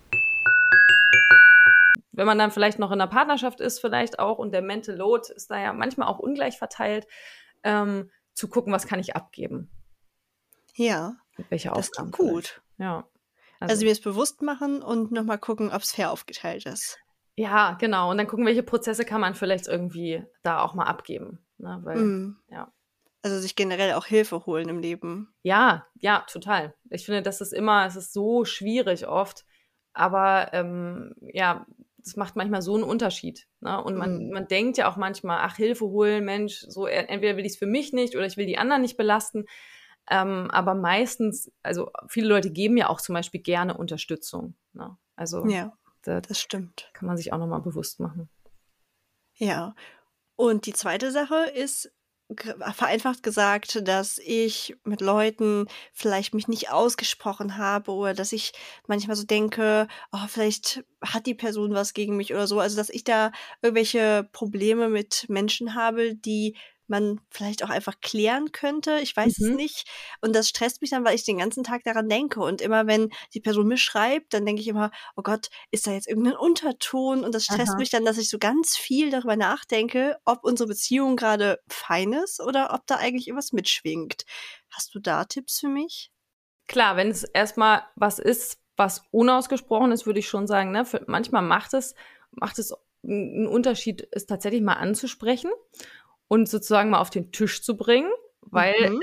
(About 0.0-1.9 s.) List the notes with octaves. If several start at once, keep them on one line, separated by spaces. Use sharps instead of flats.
E7
F#6
G#6
F7
D7
F#6
G6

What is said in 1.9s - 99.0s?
wenn man dann vielleicht noch in einer Partnerschaft ist, vielleicht auch, und der Mental Load ist da ja manchmal auch ungleich verteilt, ähm, zu gucken, was kann ich abgeben? Ja, Welche das Aufgaben? klingt vielleicht. gut. Ja. Also mir es bewusst machen und nochmal gucken, ob es fair aufgeteilt ist. ja, genau. Und dann gucken, welche Prozesse kann man vielleicht irgendwie da auch mal abgeben. Ne? Weil, Mhm. ja. Also sich generell auch Hilfe holen im Leben. Ja, ja, total. Ich finde, das ist immer, es ist so schwierig oft, aber ähm, ja, das macht manchmal so einen Unterschied. Ne? Und man, Mhm. man denkt ja auch manchmal, ach, Hilfe holen, Mensch, so entweder will ich es für mich nicht oder ich will die anderen nicht belasten. Ähm, aber meistens, also viele Leute geben ja auch zum Beispiel gerne Unterstützung. Ne? Also Ja, da das stimmt. kann man sich auch nochmal bewusst machen. Ja. Und die zweite Sache ist, vereinfacht gesagt, dass ich mit Leuten vielleicht mich nicht ausgesprochen habe oder dass ich manchmal so denke, oh, vielleicht hat die Person was gegen mich oder so. Also, dass ich da irgendwelche Probleme mit Menschen habe, die man vielleicht auch einfach klären könnte. Ich weiß es Mhm. nicht. Und das stresst mich dann, weil ich den ganzen Tag daran denke. Und immer wenn die Person mir schreibt, dann denke ich immer, oh Gott, ist da jetzt irgendein Unterton? Und das stresst Aha. mich dann, dass ich so ganz viel darüber nachdenke, ob unsere Beziehung gerade fein ist oder ob da eigentlich irgendwas mitschwingt. Hast du da Tipps für mich? Klar, wenn es erstmal was ist, was unausgesprochen ist, würde ich schon sagen, ne, manchmal macht es, macht es einen Unterschied, es tatsächlich mal anzusprechen und sozusagen mal auf den Tisch zu bringen, weil Mhm.